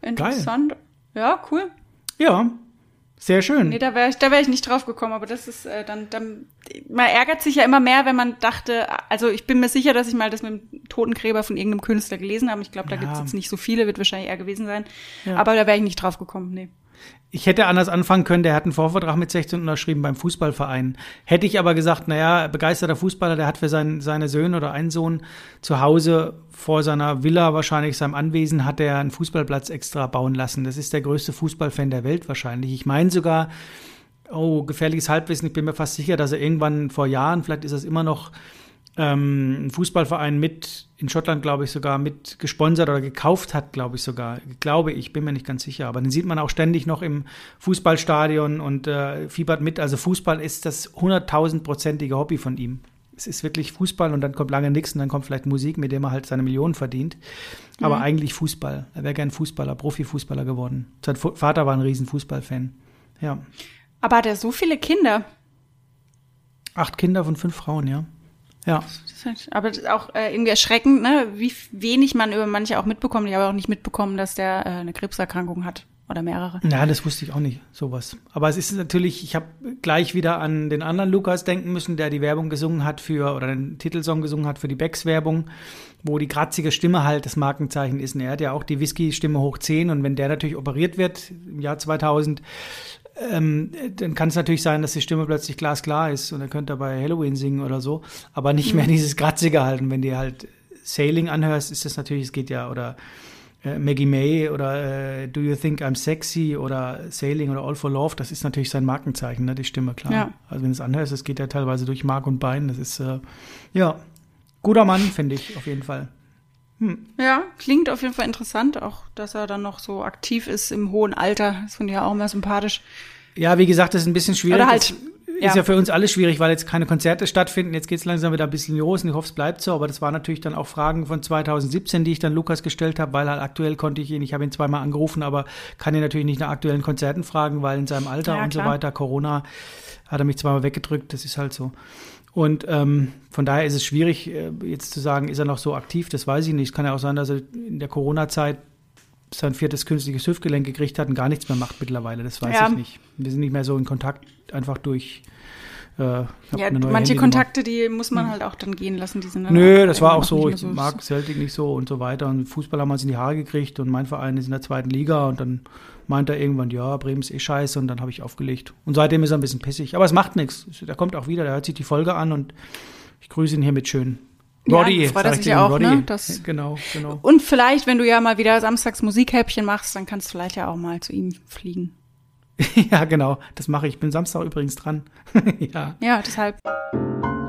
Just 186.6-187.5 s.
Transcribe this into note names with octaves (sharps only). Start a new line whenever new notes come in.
C#5 D#5 G5 D#6 F6
G#2 C3 A3 D4 F4
D2 C#3 A#3 C6 F#6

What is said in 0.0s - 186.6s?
Interessant. Geil. Ja, cool. Ja, sehr schön. Nee, da wäre ich, da wäre ich nicht drauf gekommen, aber das ist äh, dann, dann, man ärgert sich ja immer mehr, wenn man dachte, also ich bin mir sicher, dass ich mal das mit dem Totengräber von irgendeinem Künstler gelesen habe. Ich glaube, da ja. gibt es jetzt nicht so viele, wird wahrscheinlich eher gewesen sein. Ja. Aber da wäre ich nicht drauf gekommen, nee. Ich hätte anders anfangen können, der hat einen Vorvertrag mit 16 unterschrieben beim Fußballverein. Hätte ich aber gesagt, naja, begeisterter Fußballer, der hat für sein, seine Söhne oder einen Sohn zu Hause vor seiner Villa, wahrscheinlich seinem Anwesen, hat er einen Fußballplatz extra bauen lassen. Das ist der größte Fußballfan der Welt wahrscheinlich. Ich meine sogar, oh, gefährliches Halbwissen, ich bin mir fast sicher, dass er irgendwann vor Jahren, vielleicht ist das immer noch, ähm, ein Fußballverein mit, in Schottland glaube ich sogar, mit gesponsert oder gekauft hat, glaube ich sogar. Glaube ich, bin mir nicht ganz sicher. Aber den sieht man auch ständig noch im Fußballstadion und äh, fiebert mit. Also Fußball ist das hunderttausendprozentige Hobby von ihm. Es ist wirklich Fußball und dann kommt lange nichts und dann kommt vielleicht Musik, mit dem er halt seine Millionen verdient. Aber mhm. eigentlich Fußball. Er wäre gern Fußballer, Profifußballer geworden. Sein Vater war ein riesen Fußballfan. Ja. Aber hat er so viele Kinder? Acht Kinder von fünf Frauen, ja. Ja. Aber auch äh, irgendwie erschreckend, ne? wie wenig man über manche auch mitbekommt. Ich habe auch nicht mitbekommen, dass der äh, eine Krebserkrankung hat oder mehrere. Ja, das wusste ich auch nicht, sowas. Aber es ist natürlich, ich habe gleich wieder an den anderen Lukas denken müssen, der die Werbung gesungen hat für, oder den Titelsong gesungen hat für die Becks-Werbung, wo die kratzige Stimme halt das Markenzeichen ist. Und er hat ja auch die Whisky-Stimme hoch 10 und wenn der natürlich operiert wird im Jahr 2000, ähm, dann kann es natürlich sein, dass die Stimme plötzlich glasklar ist und er könnte dabei Halloween singen oder so, aber nicht mehr mhm. dieses Kratzige halten. Wenn du halt Sailing anhörst, ist das natürlich, es geht ja, oder äh, Maggie May oder äh, Do You Think I'm Sexy oder Sailing oder All for Love, das ist natürlich sein Markenzeichen, ne, die Stimme, klar. Ja. Also wenn du es anhörst, das geht ja teilweise durch Mark und Bein, das ist, äh, ja, guter Mann, finde ich, auf jeden Fall. Hm. Ja, klingt auf jeden Fall interessant, auch dass er dann noch so aktiv ist im hohen Alter. Das finde ich ja auch immer sympathisch. Ja, wie gesagt, das ist ein bisschen schwierig. Oder halt ja. ist ja für uns alles schwierig, weil jetzt keine Konzerte stattfinden. Jetzt geht es langsam wieder ein bisschen los und ich hoffe, es bleibt so. Aber das waren natürlich dann auch Fragen von 2017, die ich dann Lukas gestellt habe, weil halt aktuell konnte ich ihn, ich habe ihn zweimal angerufen, aber kann ihn natürlich nicht nach aktuellen Konzerten fragen, weil in seinem Alter ja, und so weiter, Corona, hat er mich zweimal weggedrückt. Das ist halt so. Und ähm, von daher ist es schwierig, äh, jetzt zu sagen, ist er noch so aktiv, das weiß ich nicht. Es kann ja auch sein, dass er in der Corona-Zeit sein viertes künstliches Hüftgelenk gekriegt hat und gar nichts mehr macht mittlerweile. Das weiß ja. ich nicht. Wir sind nicht mehr so in Kontakt, einfach durch. Äh, ja, manche Kontakte, die muss man halt auch dann gehen lassen. Die sind dann Nö, das war auch so. Ich so mag Celtic nicht so und so weiter. Und Fußball haben wir uns in die Haare gekriegt und mein Verein ist in der zweiten Liga und dann meint er irgendwann, ja, Bremen ist eh scheiße und dann habe ich aufgelegt. Und seitdem ist er ein bisschen pissig. Aber es macht nichts. Der kommt auch wieder, der hört sich die Folge an und ich grüße ihn hiermit schön. Roddy, ja, freut er sich auch, Roddy. ne? Das genau, genau. Und vielleicht, wenn du ja mal wieder samstags Musikhäppchen machst, dann kannst du vielleicht ja auch mal zu ihm fliegen. ja, genau, das mache ich. Ich bin Samstag übrigens dran. ja. Ja, deshalb.